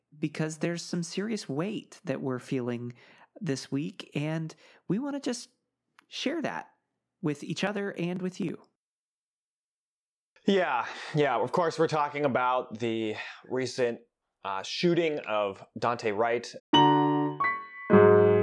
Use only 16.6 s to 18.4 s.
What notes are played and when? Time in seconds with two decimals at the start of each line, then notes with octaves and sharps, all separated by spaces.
16.73 D3 F#4 A#5 F#7
17.40 C#6 B6
17.90 G#2 F#3 G#3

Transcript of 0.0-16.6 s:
because there's some serious weight that we're feeling this week, and we want to just share that with each other and with you. Yeah, yeah. Of course, we're talking about the recent uh, shooting of Daunte Wright